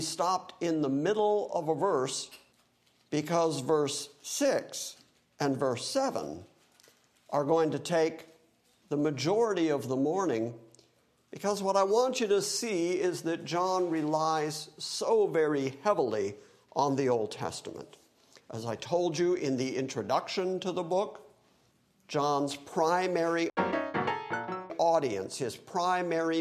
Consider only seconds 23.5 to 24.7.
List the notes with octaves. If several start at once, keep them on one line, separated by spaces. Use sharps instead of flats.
F#2 G3 A#3 C4 A#4 C#5
C#4 D#4 E5
G#2 B2 D3 A#3
G#4 A4 G#5 A#5
A#2 A4 F#6
F#3 E6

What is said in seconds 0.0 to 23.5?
stopped in the middle of a verse because verse 6 and verse 7 are going to take the majority of the morning. Because what I want you to see is that John relies so very heavily on the Old Testament. As I told you in the introduction to the book, John's primary